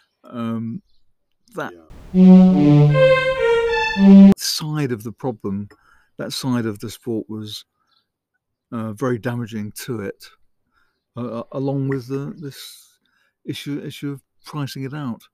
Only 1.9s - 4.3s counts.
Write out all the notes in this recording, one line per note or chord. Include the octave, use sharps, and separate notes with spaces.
F#3
D3
C5
A#4
A5
G3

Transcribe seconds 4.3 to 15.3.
side of the problem, that side of the sport was uh, very damaging to it, uh, along with the, this issue issue of pricing it out.